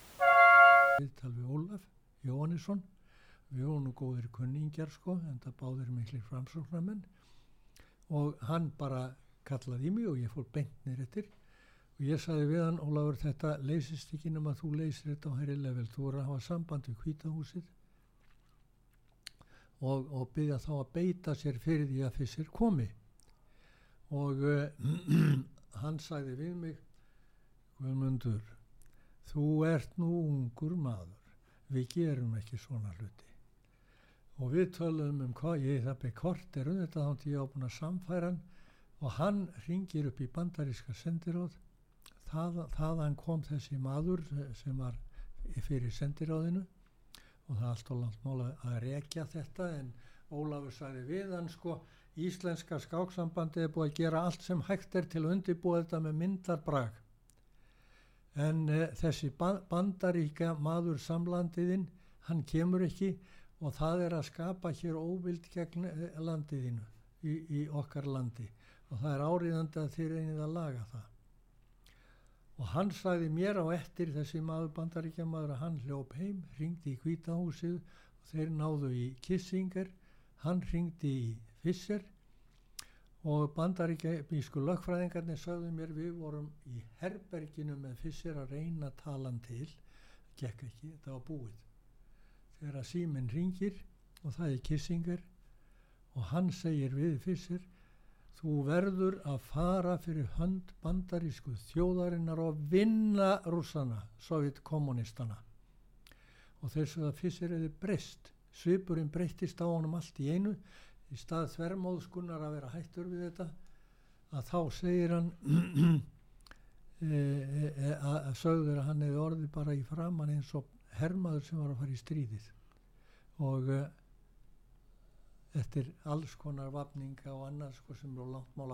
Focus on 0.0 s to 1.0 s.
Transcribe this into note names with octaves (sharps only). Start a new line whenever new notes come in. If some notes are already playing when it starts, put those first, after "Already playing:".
C#5 F5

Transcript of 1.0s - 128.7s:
viðtal við Ólaf Jóhannesson við vorum góðir kunningjar sko en það báðir miklir framsóknarmenn. Og hann bara kallaði mig og ég fór beintnir eftir. Og ég sagði við hann Ólafur þetta leysist ekki nema þú leysir þetta á herri level. Þú voru að hafa samband við hvítahúsið og, og byggja þá að beita sér fyrir því að fyrst komi. Og uh, hann sagði við mig Guðmundur þú ert nú ungur maður. Við gerum ekki svona hluti og við tölum um hvað ég það beð kort er um þetta þá ég á búin að samfæra hann. Og hann ringir upp í bandaríska sendiróð það, þaðan kom þessi maður sem var fyrir sendiróðinu og það er alltaf langt mála að rekja þetta en Ólafur sagði við hann sko Íslenska skáksambandi er búið að gera allt sem hægt er til að undirbúa þetta með myndarbrag. En e, þessi bandaríka maður samlandiðinn hann kemur ekki og það er að skapa hér óvild gegn eh, landiðinu í, í okkar landi. Og það er áriðandi að þeir einið að laga það. Og hann sagði mér á eftir þessi maður bandaríkja maður að hann hljóp heim ringdi í kvítahúsið og þeir náðu í Kissinger hann ringdi í Fisser og bandaríkja bísku lögfræðingarnir sagði mér við vorum í herberginu með Fisser að reyna talan til. Gekk ekki, þetta var búið þegar að síminn ringir og það er Kissinger og hann segir við Fisser Þú verður að fara fyrir hönd bandarísku þjóðarinnar og vinna rúsana, sovjetkommunistana. Og þess að fyrst er þið breyst, svipurinn breytist á honum allt í einu, í stað þvermóðskunnar að vera hættur við þetta, að þá segir hann, e, e, e, að sögður að hann hefði orðið bara í framann eins og hermaður sem var að fara í stríðið. Og eftir alls konar vapninga og annars sko, sem eru langt mál